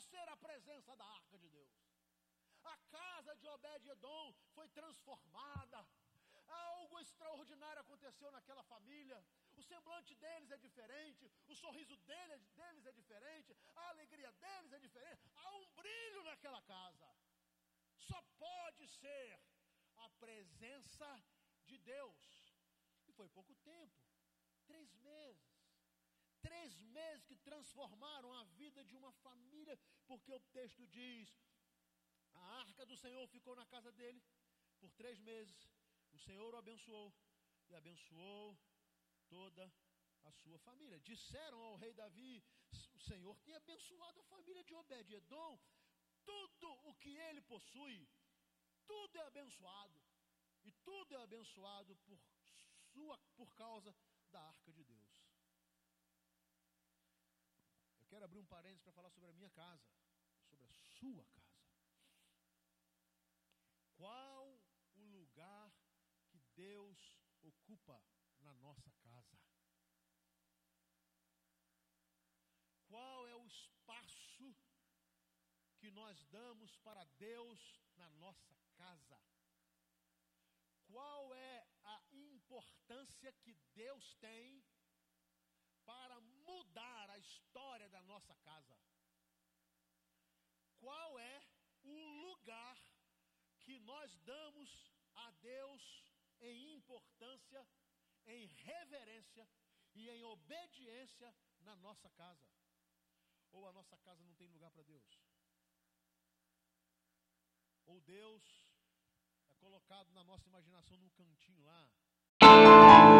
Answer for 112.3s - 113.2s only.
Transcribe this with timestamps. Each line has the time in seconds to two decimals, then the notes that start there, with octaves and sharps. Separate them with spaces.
112.42 E3 A3 D4 A4 C5 A5 C6
112.65 A5 C6
112.82 A5
112.88 G#5 B5